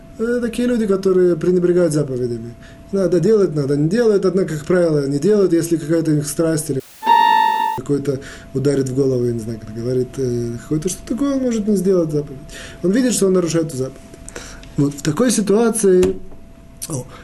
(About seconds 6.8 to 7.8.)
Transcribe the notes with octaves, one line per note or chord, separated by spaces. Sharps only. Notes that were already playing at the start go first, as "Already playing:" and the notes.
A5 A#5